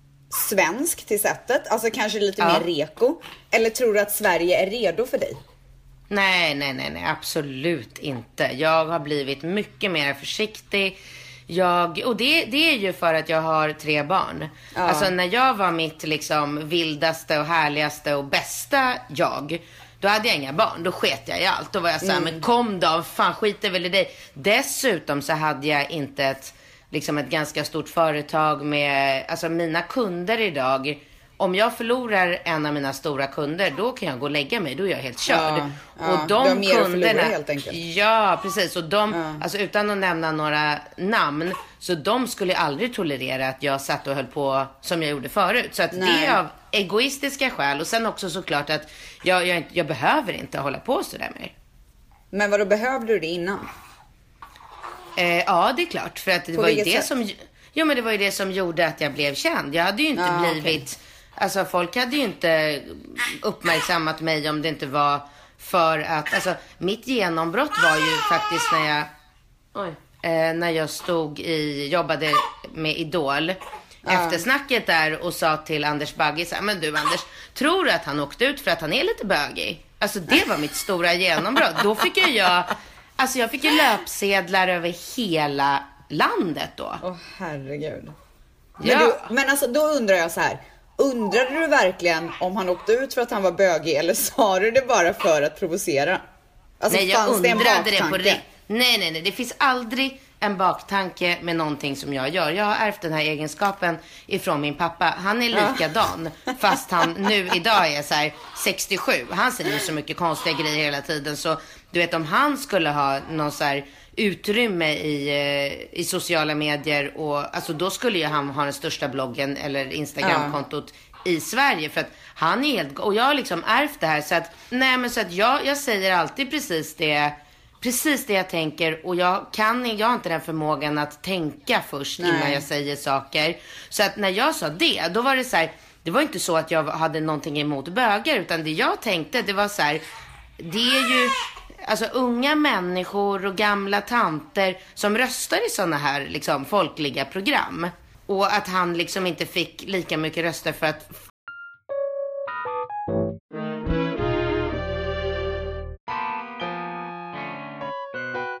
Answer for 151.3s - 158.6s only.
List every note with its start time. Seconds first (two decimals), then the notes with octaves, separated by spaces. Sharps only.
151.48 F6
151.89 C#5 D5
152.47 B5 D#6 F6 F#6 A#6
152.65 B4 A5 D6 D#6
152.90 G#5
153.07 G1 G2 E3 A3 G4 C#5
153.54 D#3 A3 D#4
153.86 E3 C#4 D#4 E4 B4
154.18 D#1 B2 D#4 F4 G#4
154.71 F3 G4 D5
156.08 A#3 B3 G4 A5 B5 C6
156.60 F3 G#5 D7 G7
157.33 D3 A3 C#4
157.81 C#5 B5
158.14 B2 C5 F#6
158.34 F#4 B4 G5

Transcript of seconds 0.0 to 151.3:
svensk till sättet? Alltså kanske lite Ja. mer reko? Eller tror du att Sverige är redo för dig? Nej, nej, nej, nej, absolut inte. Jag har blivit mycket mer försiktig. Jag, och det, det är ju för att jag har tre barn. Ja. Alltså när jag var mitt liksom vildaste och härligaste och bästa jag. Då hade jag inga barn. Då sket jag i allt. Då var jag såhär, Mm. men kom då, fan skiter väl i dig. Dessutom så hade jag inte ett, liksom ett ganska stort företag med, alltså mina kunder idag. Om jag förlorar en av mina stora kunder, då kan jag gå och lägga mig. Då är jag helt körd. Ja, ja, och de mer att förlora kunderna, helt enkelt. Ja, precis. Och de, Ja. alltså utan att nämna några namn, så de skulle aldrig tolerera att jag satt och höll på som jag gjorde förut. Så att det Nej. är av egoistiska skäl och sen också såklart att jag, jag, inte- jag behöver inte hålla på sådär mer. Men vad då behövde du det innan? Eh, ja, det är klart. För att det På var ju det sätt? som, jo, men det var ju det som gjorde att jag blev känd. Jag hade ju inte Ja, blivit, alltså folk hade ju inte uppmärksammat mig om det inte var för att, alltså mitt genombrott var ju faktiskt när jag, oj, eh, när jag stod i, jobbade med Idol. Efter snacket där och sa till Anders Bagge så här, men du Anders, tror du att han åkte ut för att han är lite bögig? Alltså det var mitt stora genombrott. Då fick ju jag, alltså jag fick ju löpsedlar över hela landet då. Åh herregud. Men, Ja. du, men alltså då undrar jag så här. Undrade du verkligen om han åkte ut för att han var bögig eller sa du det bara för att provocera? Alltså nej, jag fanns det undrade det på riktigt. Nej, nej, nej. Det finns aldrig en baktanke med någonting som jag gör. Jag har ärvt den här egenskapen ifrån min pappa. Han är likadan. Fast han nu idag är så här 67. Han säger så mycket konstiga grejer hela tiden. Så du vet om han skulle ha någon så här utrymme i, eh, i sociala medier och alltså då skulle ju han ha den största bloggen eller Instagramkontot i Sverige för att han är helt, och jag har liksom ärvt det här så att, nej men så att jag, jag säger alltid precis det, precis det jag tänker och jag kan, jag har inte den förmågan att tänka först Nej. innan jag säger saker. Så att när jag sa det, då var det så här, det var inte så att jag hade någonting emot bögar utan det jag tänkte det var så här, det är ju Alltså unga människor och gamla tanter som röstar i sådana här liksom folkliga program. Och att han liksom inte fick lika mycket röster för att